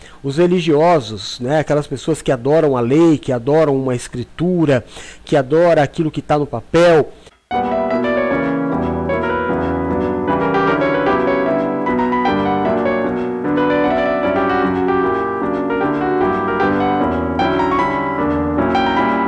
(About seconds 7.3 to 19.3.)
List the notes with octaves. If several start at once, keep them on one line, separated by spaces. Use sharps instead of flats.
A#2 G3 B3 F#5
E5
B2 A#3 E4 E5
D5
C#5
C#3 E3 A#3 C#4 E4 C#5
E2 B2 G3 B3 E4
B2 A#3 E4 C#5
A#4
B4
E2 C#3 F#3 B3 E4
G2 F#3 B3 D4
C#3 E3 G3 B4
A#4
G4
D3 F#3 C#4 E4 A#4
C#5
B4
C#3 F#3 B3 E4 G4
C#5
D3 G3 B3 E4 E5
B2 F#3 B3 B5
A#5
B5
G2 D3 G3 A#3 D4 G5
F#5
A#2 F#3 A#3 D4 E5
C#5
B2 F#3 A#3
D3 F#3 B3 D4
B4
D5
B2 F#3 C#4 F#5
E5
D5
E5
G2 F#3 C#4 E4 D5
G4
F#4
F#2 C#3 F#3 F#4
F#4
G4
A#2 A#3 E4
C#3 F#3 A#3 D4
A#4
D3 A#3 E4 G4
F#4
G2 F#3 A#3 E4 G4
A#4
G2 D3 G3 B3 G4
F#5
E2 B2 A#3 C#4 E4
D3 F#3 C#4 E4 G5
A#5
C#6
D3 G3 C#4 E4 B5
E2 D3 A#3 D4
A#2 F#3 C#4 E4
G5
A#5
A#2 G3 C#4 E4 B5